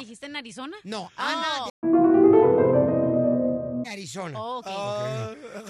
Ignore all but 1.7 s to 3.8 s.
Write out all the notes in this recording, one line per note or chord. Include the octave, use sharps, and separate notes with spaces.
E3 E4
F4
E3
F#4
A2 G4
G#4
A2 A4
F2 B4
C3 C5
F2 D5
E3 D#5
B2 D#5
D#5
B2
D5
E2 C5
E2 D#5
B2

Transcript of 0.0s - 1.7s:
dijiste en Arizona? No, Ana Oh.